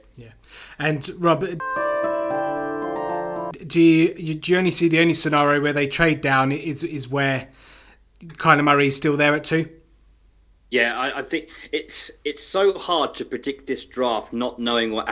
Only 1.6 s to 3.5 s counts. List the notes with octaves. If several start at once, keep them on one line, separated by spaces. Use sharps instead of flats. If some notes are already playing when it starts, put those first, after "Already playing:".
Already playing: C5
E4 D5
E4 E5
D3 G5
E4
F3 C6
A#5
F3 A5
E4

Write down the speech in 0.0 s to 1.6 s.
Yeah. And Rob,